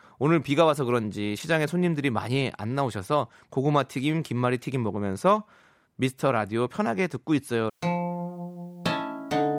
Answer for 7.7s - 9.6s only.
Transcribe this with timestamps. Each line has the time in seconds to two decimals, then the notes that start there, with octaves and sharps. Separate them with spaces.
7.82 F3
8.85 C#4 E4 D#5 G#5 A5
9.31 D3 D#4